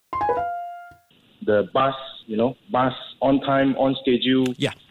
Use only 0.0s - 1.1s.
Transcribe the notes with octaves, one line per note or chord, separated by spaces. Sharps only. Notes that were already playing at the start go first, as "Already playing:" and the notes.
C6
G#5
B4
F5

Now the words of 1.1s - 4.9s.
the bus, you know, bus on time, on schedule, Yeah.